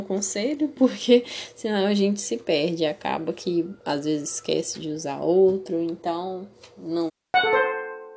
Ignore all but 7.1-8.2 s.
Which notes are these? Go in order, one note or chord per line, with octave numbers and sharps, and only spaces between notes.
F#5
A4
C5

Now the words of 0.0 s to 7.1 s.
aconselho porque senão a gente se perde, acaba que às vezes esquece de usar outro, então não